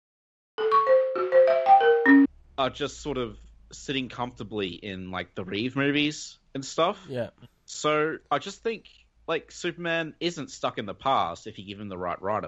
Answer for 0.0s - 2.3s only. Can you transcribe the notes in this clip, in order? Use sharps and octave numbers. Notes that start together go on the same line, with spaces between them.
A4
C#6
C5
F#4
C5
E5
G5
A#4
C#4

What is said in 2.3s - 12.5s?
are just sort of sitting comfortably in like the Reeve movies and stuff. yeah, So I just think like Superman isn't stuck in the past if you give him the right writer.